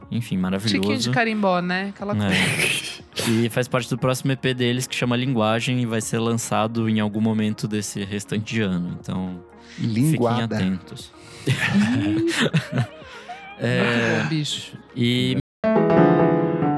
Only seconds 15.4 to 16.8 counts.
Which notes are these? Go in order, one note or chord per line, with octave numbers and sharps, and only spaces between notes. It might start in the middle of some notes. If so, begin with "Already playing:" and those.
A3
E3 G#3
E3
D3 F3
E3
D3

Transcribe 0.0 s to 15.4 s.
Enfim, maravilhoso. Tiquinho de carimbó, né? Aquela coisa. É. E faz parte do próximo EP deles que chama Linguagem e vai ser lançado em algum momento desse restante de ano. Então, fiquem Linguada. atentos. Muito bom, bicho. E Legal.